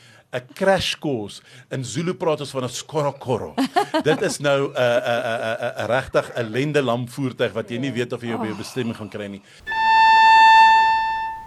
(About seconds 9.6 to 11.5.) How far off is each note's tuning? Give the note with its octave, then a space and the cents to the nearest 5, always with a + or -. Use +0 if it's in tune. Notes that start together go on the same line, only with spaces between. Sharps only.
A5 +20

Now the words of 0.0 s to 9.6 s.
'n crash course in Zulu praat ons van 'n skorokoro. Dit is nou 'n 'n 'n 'n regtig 'n lende lamp voertuig wat jy nie weet of jy op jou oh. bestemming gaan kry nie.